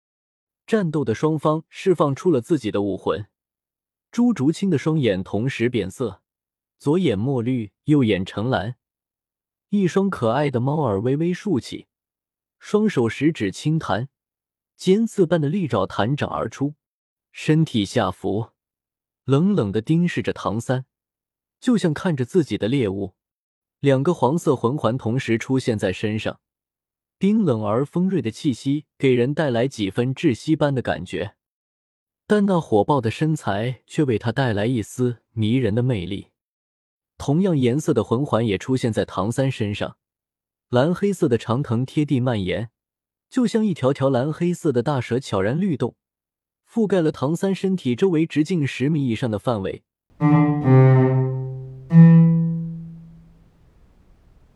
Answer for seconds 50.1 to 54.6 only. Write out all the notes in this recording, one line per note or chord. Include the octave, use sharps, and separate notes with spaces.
D3
C3
E3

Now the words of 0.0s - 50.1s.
战斗的双方释放出了自己的武魂。朱竹清的双眼同时变色，左眼墨绿，右眼橙蓝，一双可爱的猫耳微微竖起，双手食指轻弹，尖刺般的利爪弹掌而出，身体下伏，冷冷的盯视着唐三，就像看着自己的猎物。两个黄色魂环同时出现在身上，冰冷而锋锐的气息给人带来几分窒息般的感觉。但那火爆的身材却为他带来一丝迷人的魅力。同样颜色的魂环也出现在唐三身上，蓝黑色的长藤贴地蔓延，就像一条条蓝黑色的大蛇悄然律动，覆盖了唐三身体周围直径十米以上的范围，